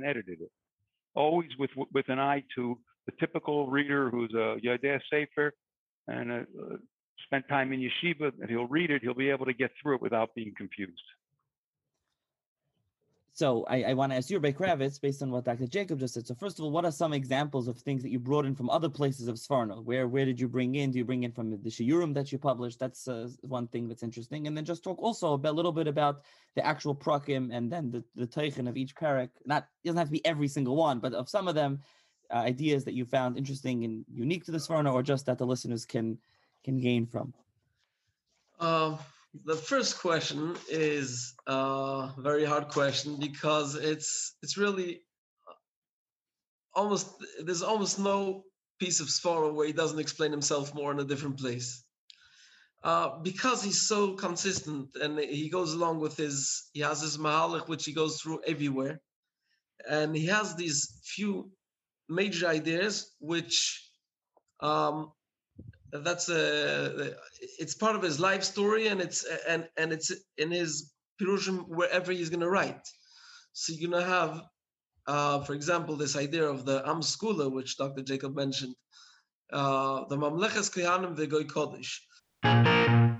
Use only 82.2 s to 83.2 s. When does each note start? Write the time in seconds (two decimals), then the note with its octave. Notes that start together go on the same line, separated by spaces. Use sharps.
82.44 A#2 G#4
82.65 F3 A#3 A#4
82.87 A#2